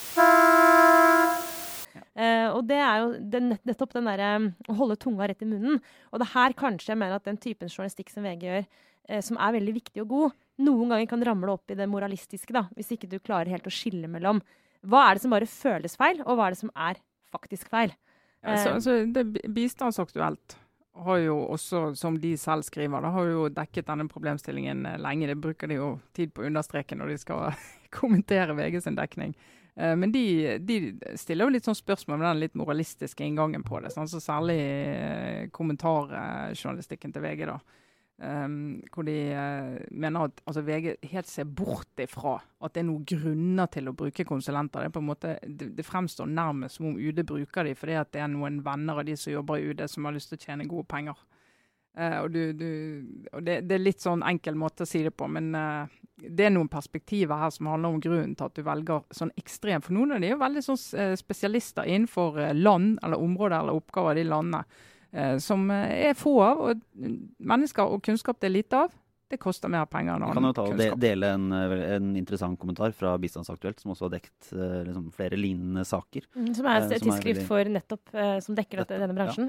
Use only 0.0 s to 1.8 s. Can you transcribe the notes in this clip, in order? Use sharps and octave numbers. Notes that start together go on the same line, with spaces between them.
E4 F4